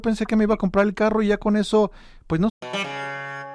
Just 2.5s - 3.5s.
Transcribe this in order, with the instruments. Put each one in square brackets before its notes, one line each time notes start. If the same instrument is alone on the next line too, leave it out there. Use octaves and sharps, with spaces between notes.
[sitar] B2
G3
C#3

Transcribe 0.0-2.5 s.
pensé que me iba a comprar el carro y ya con eso, pues no